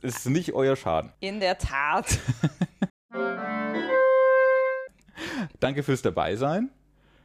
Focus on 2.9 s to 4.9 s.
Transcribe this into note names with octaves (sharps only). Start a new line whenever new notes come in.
C3 F#3 A#3
D3 G3 A3
D2 D4 E4 B5
C5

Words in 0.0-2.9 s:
Ist nicht euer Schaden. In der Tat.